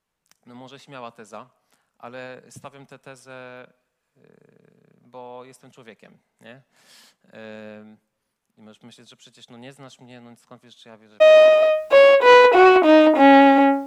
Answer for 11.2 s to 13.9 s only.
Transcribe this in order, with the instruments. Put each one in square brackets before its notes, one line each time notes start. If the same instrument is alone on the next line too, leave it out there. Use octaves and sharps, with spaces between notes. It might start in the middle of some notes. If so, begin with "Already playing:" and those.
Already playing: [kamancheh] D#5
C#5
B4
F#4
D#4
C#4